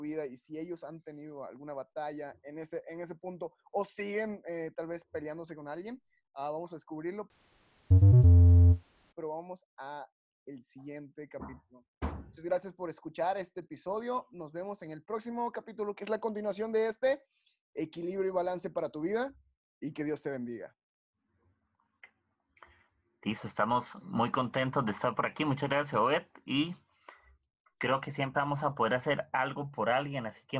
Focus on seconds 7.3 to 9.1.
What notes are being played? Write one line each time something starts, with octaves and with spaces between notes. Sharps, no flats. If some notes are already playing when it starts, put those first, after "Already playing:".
F#2
G2
B2
F2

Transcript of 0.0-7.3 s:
vida y si ellos han tenido alguna batalla en ese, en ese punto o siguen eh, tal vez peleándose con alguien, ah, vamos a descubrirlo,